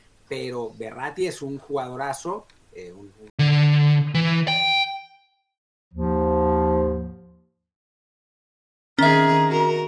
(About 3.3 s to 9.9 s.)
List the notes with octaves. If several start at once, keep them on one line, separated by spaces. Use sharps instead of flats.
D3
E3
G5
D#2 G#2 F3
D#3 C4 C#4 G#4 E5 A#5
F#4 A#4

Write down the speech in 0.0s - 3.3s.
pero Berratti es un jugadorazo, eh,